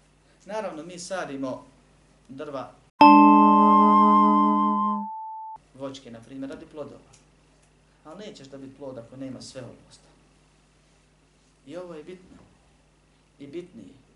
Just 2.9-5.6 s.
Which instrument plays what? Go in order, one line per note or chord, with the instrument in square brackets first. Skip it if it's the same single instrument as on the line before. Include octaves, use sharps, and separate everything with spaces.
[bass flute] G#3 [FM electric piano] D4 [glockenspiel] A5 [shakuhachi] C6